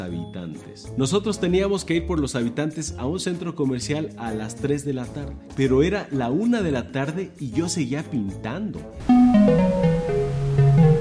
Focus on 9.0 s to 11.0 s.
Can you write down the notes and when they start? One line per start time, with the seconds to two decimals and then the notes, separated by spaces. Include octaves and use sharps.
9.09 B3
9.34 G#3
9.48 E3
9.58 F#3
9.83 E3
10.09 C#3
10.58 C#3
10.78 E3
10.83 D#3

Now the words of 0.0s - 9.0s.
habitantes. Nosotros teníamos que ir por los habitantes a un centro comercial a las 3 de la tarde, pero era la 1 de la tarde y yo seguía pintando.